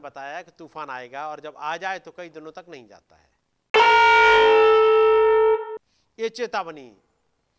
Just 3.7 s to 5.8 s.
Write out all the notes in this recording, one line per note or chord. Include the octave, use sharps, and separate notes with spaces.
A4 A#5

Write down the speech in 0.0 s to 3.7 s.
बताया कि तूफ़ान आएगा और जब आ जाए तो कई दिनों तक नहीं जाता है।